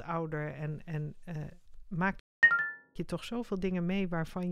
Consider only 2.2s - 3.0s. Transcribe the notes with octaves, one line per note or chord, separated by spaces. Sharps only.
A#6
F6
A6